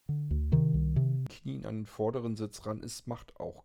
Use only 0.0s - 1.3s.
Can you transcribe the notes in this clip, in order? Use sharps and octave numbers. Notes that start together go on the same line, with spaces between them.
D3
D2
C3 D#3
C2
C3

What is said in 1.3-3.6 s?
Knien an den vorderen Sitz ran. Es macht auch